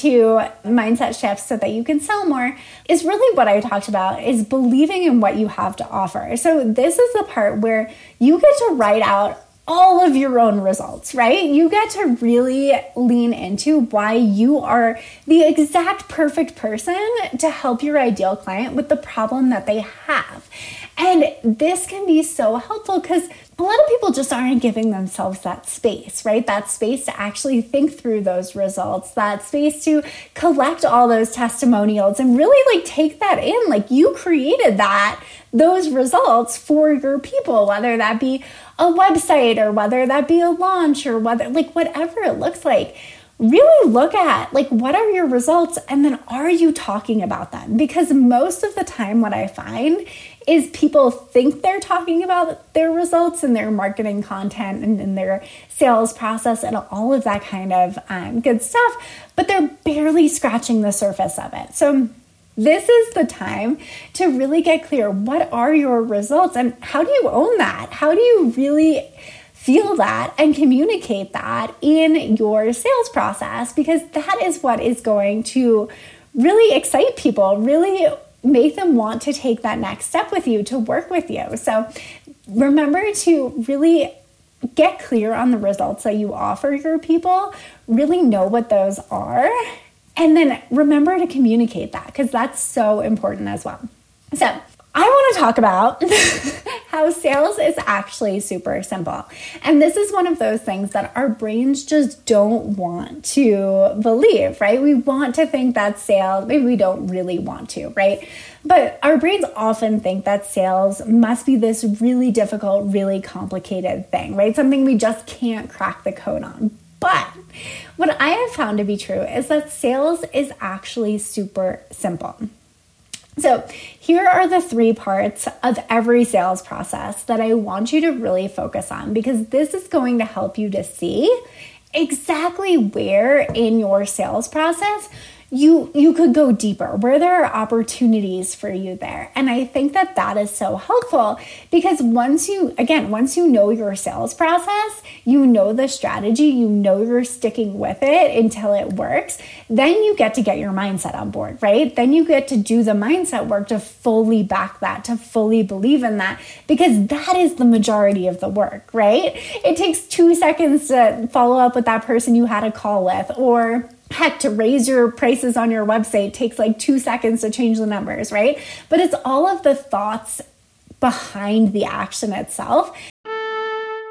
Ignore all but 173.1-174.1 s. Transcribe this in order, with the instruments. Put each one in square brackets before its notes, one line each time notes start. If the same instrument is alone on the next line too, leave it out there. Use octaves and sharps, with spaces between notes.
[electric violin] A4